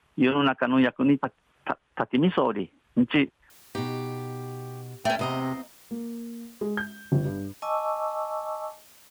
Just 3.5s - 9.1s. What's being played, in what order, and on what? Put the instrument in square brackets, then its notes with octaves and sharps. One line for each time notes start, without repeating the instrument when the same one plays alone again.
[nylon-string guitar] B2 D#4 [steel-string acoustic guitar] G4
[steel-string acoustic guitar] A3 C#4 [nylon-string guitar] D5 [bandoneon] G5
[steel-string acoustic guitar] E2 D#5 A#5 [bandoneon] C3 [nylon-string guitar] B3 C4
[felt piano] A#3
G#3
G6
G1
G2
[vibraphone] D#5 G#5 A5 C#6 D6 E6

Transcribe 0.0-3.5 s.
世の中の役に立てみそうり、日、